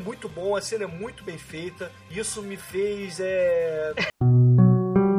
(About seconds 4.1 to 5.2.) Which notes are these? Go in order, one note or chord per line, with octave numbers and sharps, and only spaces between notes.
B2
F#3
G3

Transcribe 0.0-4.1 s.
muito bom, a cena é muito bem feita. Isso me fez é,